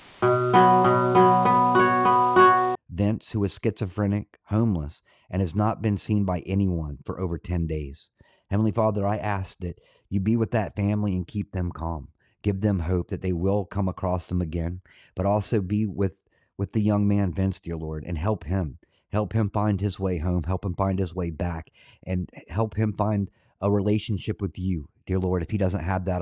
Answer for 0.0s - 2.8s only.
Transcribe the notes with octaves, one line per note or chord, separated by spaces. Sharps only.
B2
F#3 B3
B2
F#3 B3
B3
F#4 C#5
B3
F#4 C#5